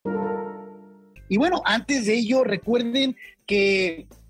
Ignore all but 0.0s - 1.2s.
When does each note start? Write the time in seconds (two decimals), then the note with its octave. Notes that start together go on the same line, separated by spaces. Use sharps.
0.05 G3 D4 F4 A#4
0.14 A4
0.23 A#4